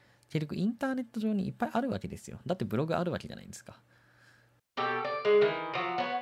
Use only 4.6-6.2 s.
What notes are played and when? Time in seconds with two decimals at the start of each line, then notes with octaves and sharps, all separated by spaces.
4.77 B2 G4 A4
5.05 D5
5.25 G#3
5.41 D#3 E3
5.74 F3 F#3
5.98 B3 C#5